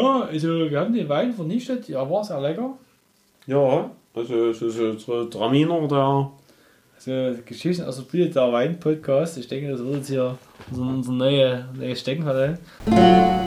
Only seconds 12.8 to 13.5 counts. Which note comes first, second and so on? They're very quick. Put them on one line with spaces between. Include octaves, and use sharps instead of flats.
A3 F4 F#3 F#4